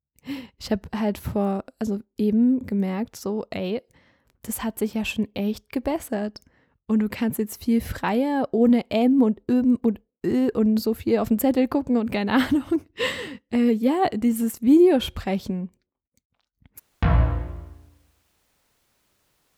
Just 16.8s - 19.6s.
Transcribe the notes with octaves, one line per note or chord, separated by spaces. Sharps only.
A#1 E2